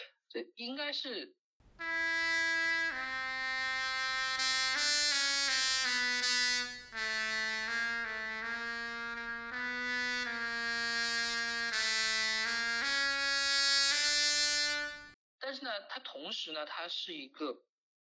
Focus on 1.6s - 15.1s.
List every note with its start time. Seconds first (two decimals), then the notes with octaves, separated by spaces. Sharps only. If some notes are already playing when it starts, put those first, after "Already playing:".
1.82 E4
2.91 C4
4.38 C4
4.75 D4
5.12 C#4
5.48 C4
5.85 B3
6.22 B3
6.95 A3
7.68 A#3
8.05 A3
8.42 A#3
9.15 A#3
9.52 B3
10.26 A#3
11.72 A3
12.45 A#3
12.82 C#4
13.92 D4